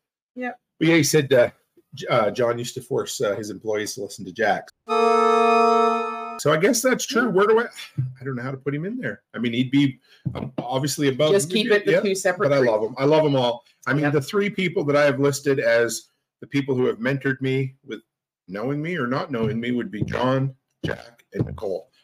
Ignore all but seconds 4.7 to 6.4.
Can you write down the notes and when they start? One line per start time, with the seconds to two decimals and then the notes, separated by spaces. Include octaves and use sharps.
4.89 A#3 A4 D#6